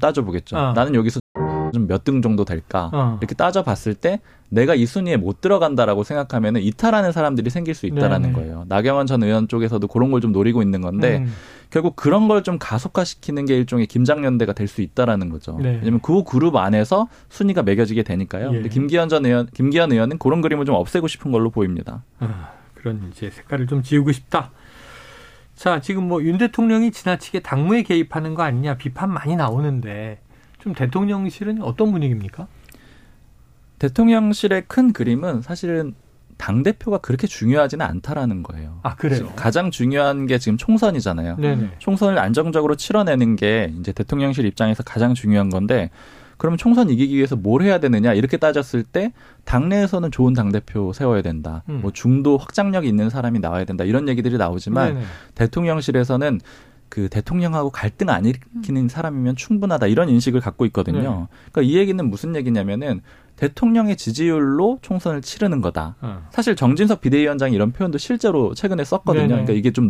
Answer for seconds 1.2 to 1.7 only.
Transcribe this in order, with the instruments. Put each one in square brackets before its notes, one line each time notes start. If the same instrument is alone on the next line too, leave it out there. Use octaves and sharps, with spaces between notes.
[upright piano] D#2 D#3 A#5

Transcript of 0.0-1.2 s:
따져보겠죠. 어. 나는 여기서